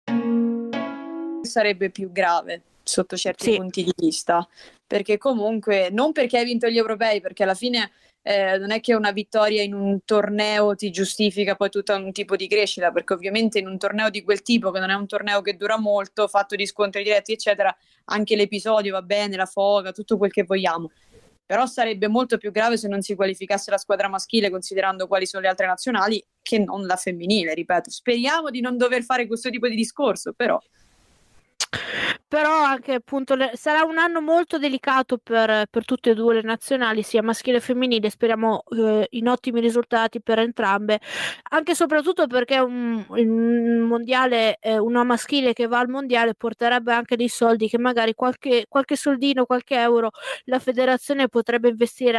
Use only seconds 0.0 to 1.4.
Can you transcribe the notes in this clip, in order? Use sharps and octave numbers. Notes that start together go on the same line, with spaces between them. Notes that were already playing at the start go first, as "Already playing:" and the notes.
A#3 C#4
C#4 E4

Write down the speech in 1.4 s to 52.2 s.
sarebbe più grave sotto certi sì. punti di vista, perché comunque non perché hai vinto gli europei, perché alla fine eh, non è che una vittoria in un torneo ti giustifica poi tutto un tipo di crescita, perché ovviamente in un torneo di quel tipo, che non è un torneo che dura molto, fatto di scontri diretti, eccetera, anche l'episodio va bene, la foga, tutto quel che vogliamo. Però sarebbe molto più grave se non si qualificasse la squadra maschile, considerando quali sono le altre nazionali, che non la femminile, ripeto. Speriamo di non dover fare questo tipo di discorso, però però anche appunto le, sarà un anno molto delicato per, per, tutte e due le nazionali, sia maschile che femminile. Speriamo eh, in ottimi risultati per entrambe, anche e soprattutto perché un, un mondiale, eh, una maschile che va al mondiale porterebbe anche dei soldi che magari qualche, qualche soldino, qualche euro la federazione potrebbe investire